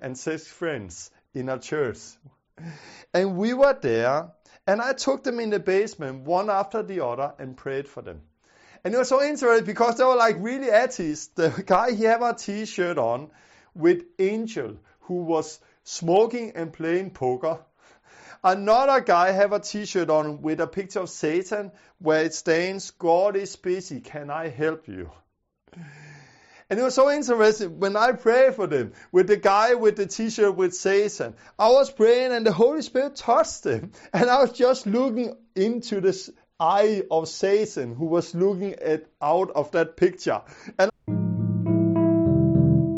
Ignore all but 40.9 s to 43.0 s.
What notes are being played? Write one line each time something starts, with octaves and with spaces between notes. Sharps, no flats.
A2 F3 G#3 D#4
A2 F3 G#3
A2 F3 G#3 E4
A2 F3 G#3 E4
F2 C3 D#3 G3
F2 C3 D#3 G3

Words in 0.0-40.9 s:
and six friends in a church. And we were there, and I took them in the basement, one after the other, and prayed for them. And it was so interesting because they were like really atheists. The guy, he had a t-shirt on with Angel, who was smoking and playing poker. Another guy have a t-shirt on with a picture of Satan where it stands, God is busy, can I help you? And it was so interesting when I prayed for them with the guy with the t-shirt with Satan. I was praying and the Holy Spirit touched him. And I was just looking into this eye of Satan who was looking at out of that picture. And